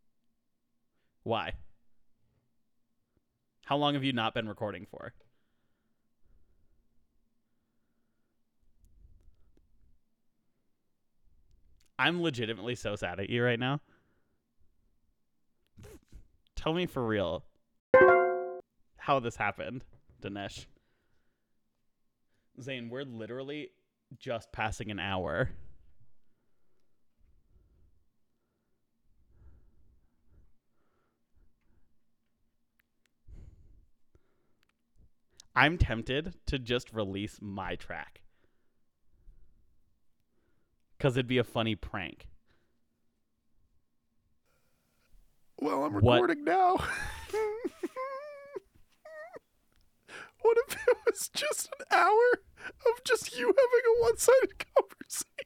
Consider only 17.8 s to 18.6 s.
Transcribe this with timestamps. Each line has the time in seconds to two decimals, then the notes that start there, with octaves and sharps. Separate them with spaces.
17.94 C5
18.01 F#4
18.08 F5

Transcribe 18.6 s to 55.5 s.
how this happened, Dinesh. Zane, we're literally just passing an hour. I'm tempted to just release my track. Because it'd be a funny prank. Well, I'm What- recording now. what if it was just an hour of just you having a one-sided conversation?